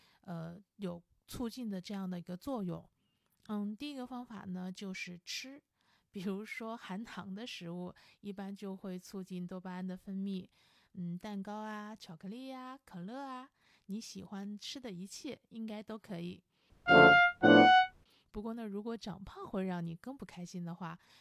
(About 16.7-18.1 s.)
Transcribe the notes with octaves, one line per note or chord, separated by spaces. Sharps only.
F#1 F#2 D3 F3 A3 F5
A2 F3 B3 D4 F#5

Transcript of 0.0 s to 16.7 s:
呃，有促进的这样的一个作用。嗯，第一个方法呢，就是吃，比如说含糖的食物，一般就会促进多巴胺的分泌。嗯，蛋糕啊，巧克力呀，可乐啊，你喜欢吃的一切应该都可以。